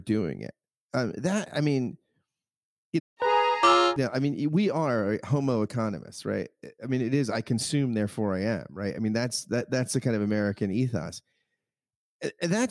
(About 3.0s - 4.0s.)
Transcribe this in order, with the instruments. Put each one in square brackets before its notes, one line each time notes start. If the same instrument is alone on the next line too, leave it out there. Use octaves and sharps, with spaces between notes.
[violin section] G#4 A#5 [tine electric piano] B4
[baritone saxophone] F4 [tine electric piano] C#5 E6 [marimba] D6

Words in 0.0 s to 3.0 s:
doing it. Um, that I mean, you